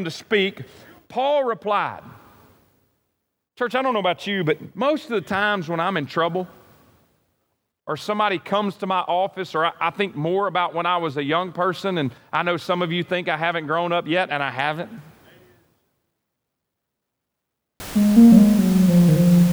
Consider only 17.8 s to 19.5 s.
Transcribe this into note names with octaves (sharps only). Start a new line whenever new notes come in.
G#3
A#3
F#3
G#3
F#3
F3
D#3
F3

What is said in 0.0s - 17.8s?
to speak, Paul replied, Church, I don't know about you, but most of the times when I'm in trouble, or somebody comes to my office, or I, I, think more about when I was a young person, and I know some of you think I haven't grown up yet, and I haven't.